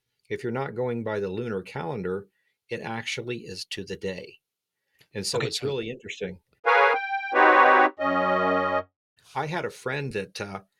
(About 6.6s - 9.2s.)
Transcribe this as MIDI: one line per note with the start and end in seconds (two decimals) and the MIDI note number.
6.66 6.93 68
6.66 6.93 70
6.66 6.93 71
6.66 6.93 73
6.66 6.93 77
6.66 6.93 80
6.94 7.33 79
7.34 7.86 60
7.34 7.86 63
7.34 7.86 66
7.34 7.86 67
7.34 7.86 71
7.34 7.86 73
7.99 8.79 42
7.99 8.79 61
7.99 8.79 75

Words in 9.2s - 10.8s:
I had a friend that uh,